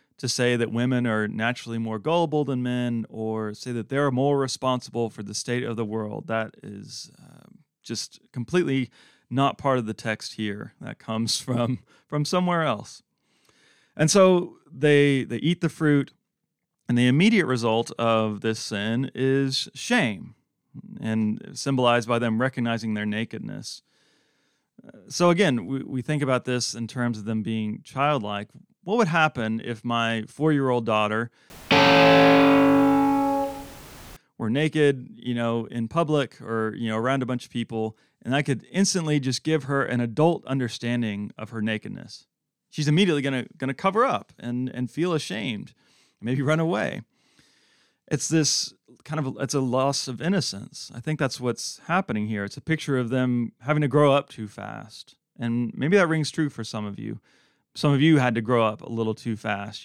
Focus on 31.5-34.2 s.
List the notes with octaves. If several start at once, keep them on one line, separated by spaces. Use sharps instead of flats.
C#4 A4